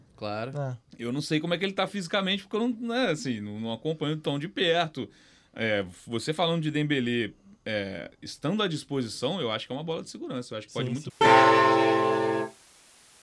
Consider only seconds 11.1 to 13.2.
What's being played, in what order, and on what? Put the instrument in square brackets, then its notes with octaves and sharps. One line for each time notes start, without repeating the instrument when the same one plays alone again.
[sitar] A2 C3 A4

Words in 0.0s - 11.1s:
Claro. Ah, Eu não sei como é que ele tá fisicamente, porque eu não, né, assim, não, não acompanho tão de perto. É, você falando de Dembele é, estando à disposição, eu acho que é uma bola de segurança. Eu acho que pode Sim, muito sim.